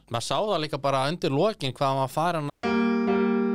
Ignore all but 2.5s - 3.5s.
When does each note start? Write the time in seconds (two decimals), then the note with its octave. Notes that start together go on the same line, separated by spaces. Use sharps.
2.63 G3 A#3
3.07 G3 A#3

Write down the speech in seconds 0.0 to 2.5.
Maður sá það líka bara undir lokin hvað hann var farin